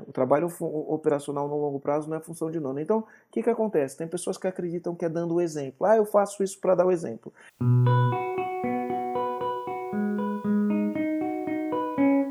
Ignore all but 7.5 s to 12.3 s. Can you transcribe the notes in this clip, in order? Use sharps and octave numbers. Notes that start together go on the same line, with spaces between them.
B2
B4
F#4
F#4
B3
F#4
B4
B4
F#4
G#3
B4
G#3
D#4
D#4
F#4
D#4
B4
C#4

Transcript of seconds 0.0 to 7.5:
O trabalho operacional no longo prazo não é função de dono. Então, o que, que acontece? Tem pessoas que acreditam que é dando o exemplo. Ah, eu faço isso para dar o exemplo.